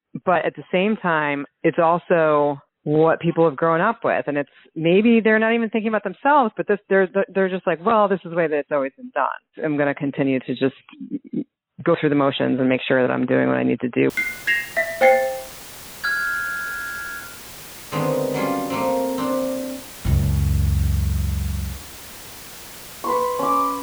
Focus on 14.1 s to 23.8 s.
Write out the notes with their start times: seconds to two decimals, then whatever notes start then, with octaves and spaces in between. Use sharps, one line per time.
14.17 F#6 C7
14.47 G#6 A#6 C7 E7 F7
14.77 E5 B6
15.01 C5 E5 G5 G#6 A6 C7
16.04 F6 F#6 G#6
17.92 D3 D#3 G#3 A3 B3 C4
18.34 F#3 G3 C#4 F4
18.70 A3 A#3 C4
19.18 C4 D4
20.05 C#2 F#2
23.04 B4 C6 C#6
23.39 C#4 D6